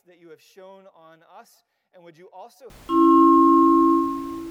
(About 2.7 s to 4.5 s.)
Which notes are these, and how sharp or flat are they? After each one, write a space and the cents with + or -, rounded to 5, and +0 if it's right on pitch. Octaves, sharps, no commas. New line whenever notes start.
C#4 +0 E4 +15 C6 +40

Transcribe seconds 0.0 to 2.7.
that you have shown on us? And would you also